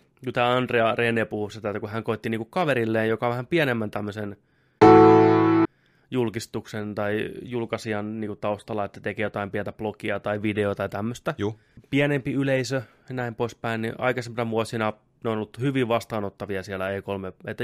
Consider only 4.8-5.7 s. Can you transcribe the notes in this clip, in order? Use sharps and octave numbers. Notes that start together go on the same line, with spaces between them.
A2 E3 F#4 A4